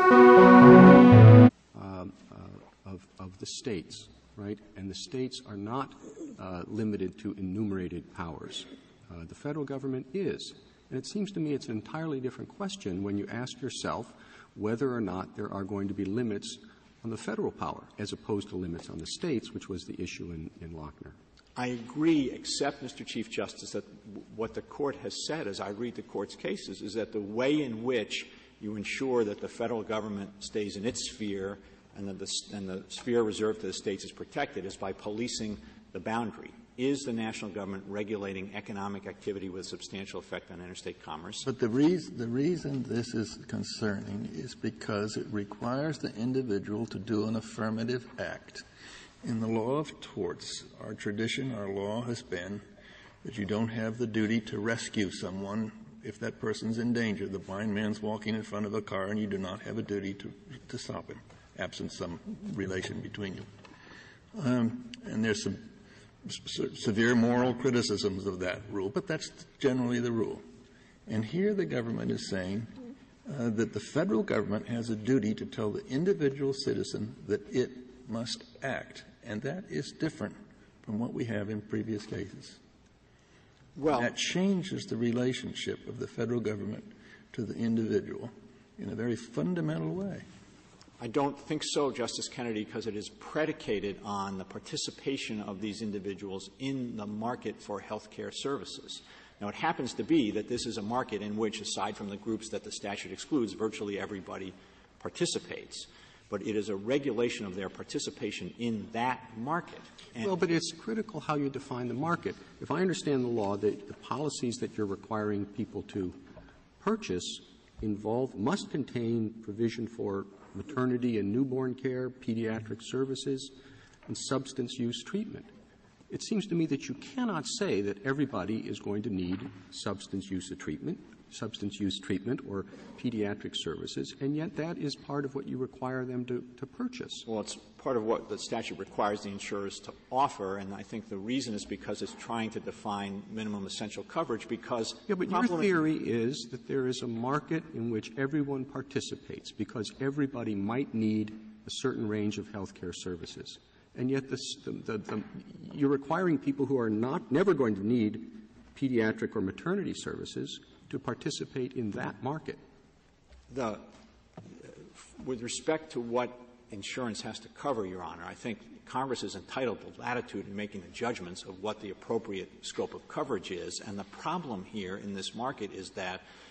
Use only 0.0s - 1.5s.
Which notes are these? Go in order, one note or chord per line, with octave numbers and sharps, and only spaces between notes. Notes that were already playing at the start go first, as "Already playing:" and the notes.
Already playing: F#4
B3
F#3
C#3
B3
A2